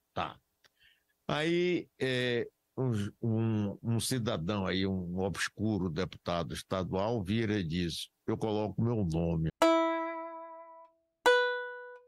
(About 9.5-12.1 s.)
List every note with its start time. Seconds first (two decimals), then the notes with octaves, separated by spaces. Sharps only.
9.62 E4
11.26 B4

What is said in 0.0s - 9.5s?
Tá. Aí é, um, um, cidadão aí, um obscuro deputado estadual, vira e diz: eu coloco meu nome